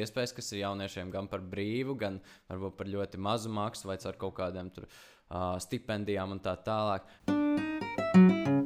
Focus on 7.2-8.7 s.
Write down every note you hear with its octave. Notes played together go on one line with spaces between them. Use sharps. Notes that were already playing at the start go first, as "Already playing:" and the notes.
D4
D#4
A#4
E5
F#3
E4
C#3